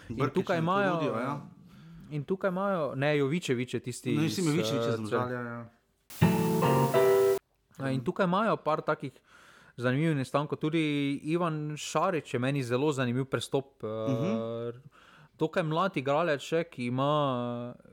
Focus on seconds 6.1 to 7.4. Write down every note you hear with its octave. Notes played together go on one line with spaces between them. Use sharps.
E3 F#3 A3 A4
C#3 A#3 F4 G4 A#4 C5
G4 B4 E5